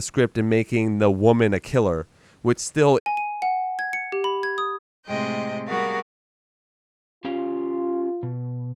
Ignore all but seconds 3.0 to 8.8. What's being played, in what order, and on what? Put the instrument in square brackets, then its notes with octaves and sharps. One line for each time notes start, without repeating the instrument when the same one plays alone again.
[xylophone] G#5
D#7
F#5
G#6
C#7
G4
B5
G#6
D#6
[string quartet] A2 C3 G#3 D#5 G5
G3 B3 F#4 G#4 A#4 F5
[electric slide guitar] C#4 G4 F5 [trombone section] F4
[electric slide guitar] B2